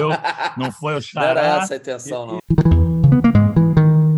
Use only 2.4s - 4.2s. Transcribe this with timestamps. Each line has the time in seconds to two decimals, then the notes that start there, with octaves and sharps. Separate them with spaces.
2.50 E3
2.58 D#3
2.65 E3
2.71 E2
3.03 C#3
3.12 B3
3.24 A#3
3.34 G#2 G#3
3.56 E3
3.77 D#3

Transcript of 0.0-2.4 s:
eu, não foi o Xará. Não era essa a intenção, e, não.